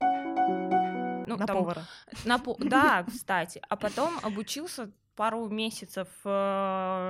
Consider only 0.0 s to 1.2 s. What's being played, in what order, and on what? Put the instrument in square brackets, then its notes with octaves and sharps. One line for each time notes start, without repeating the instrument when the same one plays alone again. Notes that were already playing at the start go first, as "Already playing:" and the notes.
[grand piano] C#4 [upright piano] F#5
[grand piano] E4
[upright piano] F#5
[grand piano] F#3
[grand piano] F#3 [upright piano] F#5
[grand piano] B3